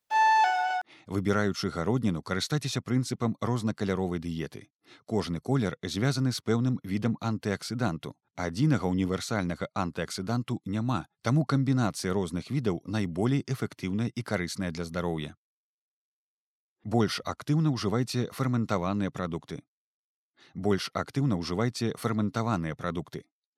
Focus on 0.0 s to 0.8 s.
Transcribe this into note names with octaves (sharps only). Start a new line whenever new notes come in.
A5
F#5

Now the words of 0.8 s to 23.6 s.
Выбіраючы гародніну карыстайцеся прынцыпам рознакаляровай дыеты. Кожны колер звязаны з пэўным відам антыаксіданту адзінага універсальнага антыаксіданту няма таму камбінацыя розных відаў найболей эфектыўная і карысная для здароўя. Больш актыўна ўжывайце ферментаваныя прадукты. Больш актыўна ўжывайце ферментаваныя прадукты.